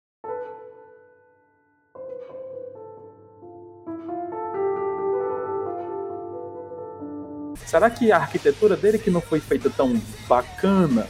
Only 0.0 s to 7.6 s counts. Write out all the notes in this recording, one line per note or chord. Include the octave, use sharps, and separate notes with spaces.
A4
B4
C5
B4
C5
B4
A4
A4
F4
E4
F4
A4
G4
G4
G4
B4
A4
B4
A4
G4
F4
A4
G4
F4
B4
B4
B4
A4
D4
D4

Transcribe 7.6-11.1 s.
Será que a arquitetura dele que não foi feita tão bacana?